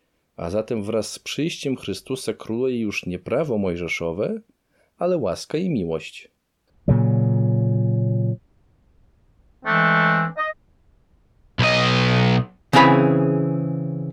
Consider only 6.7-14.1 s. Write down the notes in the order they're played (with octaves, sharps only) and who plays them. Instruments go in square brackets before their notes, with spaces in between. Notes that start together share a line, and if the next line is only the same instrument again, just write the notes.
[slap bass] A#2 C#3 F#3
[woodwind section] E3 G#3 A3 C4 D4
D#5
[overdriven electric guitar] B1 D#5
[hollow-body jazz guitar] C#3 E3 C4 G#4 F#5 B5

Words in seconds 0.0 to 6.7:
A zatem wraz z przyjściem Chrystusa króluje już nie prawo mojżeszowe, ale łaska i miłość.